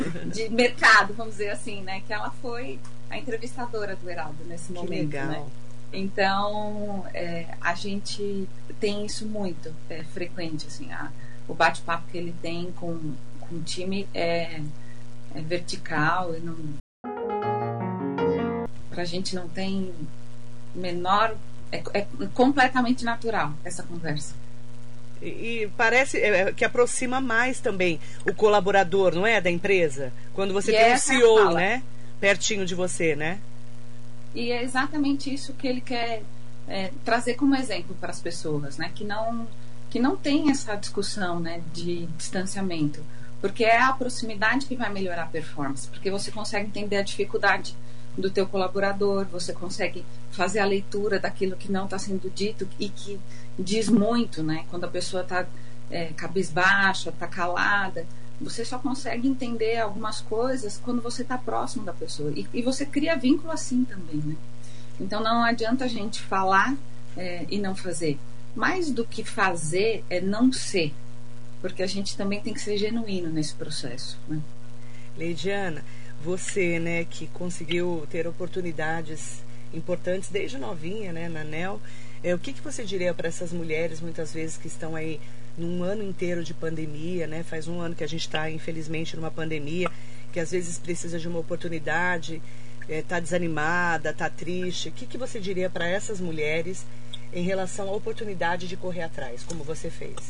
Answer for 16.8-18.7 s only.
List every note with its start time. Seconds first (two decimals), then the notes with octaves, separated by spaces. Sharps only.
17.04 B3 G#4
17.17 A#4
17.23 G#3
17.29 G#4
17.42 A#2 G#4
17.61 A#2
17.80 F#3
18.00 C#3
18.18 F2 A#4
18.38 A#3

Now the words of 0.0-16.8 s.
de mercado, vamos dizer assim, né? Que ela foi a entrevistadora do Heraldo nesse que momento. Legal. Né? Então, é, a gente tem isso muito é, frequente, assim, a, o bate-papo que ele tem com, com o time é, é vertical, e não,